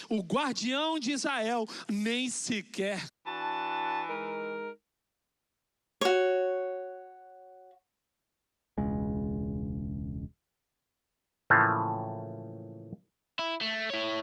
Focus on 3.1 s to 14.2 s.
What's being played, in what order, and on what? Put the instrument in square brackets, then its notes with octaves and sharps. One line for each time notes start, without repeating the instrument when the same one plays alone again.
[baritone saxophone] E3 [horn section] D4 F#4 A5
[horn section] G#3 D#4 A#4
[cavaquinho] F#4 C#5
[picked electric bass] E1 C#2 C#3 G#3
[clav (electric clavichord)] A2 C#3 E3 F3 A3 A#3
[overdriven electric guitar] E4
A3
E4 C#5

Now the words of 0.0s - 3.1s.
O guardião de Israel nem sequer